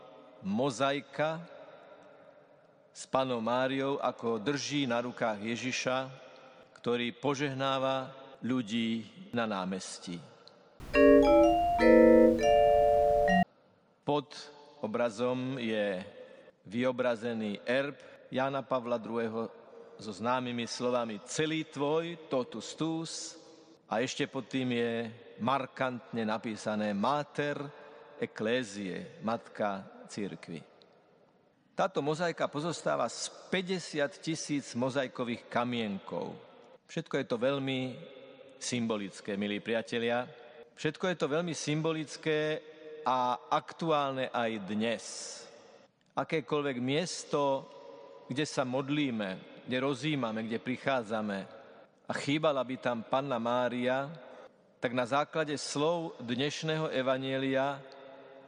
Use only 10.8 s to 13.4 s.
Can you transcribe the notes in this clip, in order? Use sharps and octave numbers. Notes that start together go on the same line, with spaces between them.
C#4 G#4 A#4 D5
E4 D5 G#5
F5
A#3 E4 A4 B4 C5 D#5
A4 D5 F5
F#3 F5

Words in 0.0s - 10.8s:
mozaika s panou Máriou, ako drží na rukách Ježiša, ktorý požehnáva ľudí na námestí.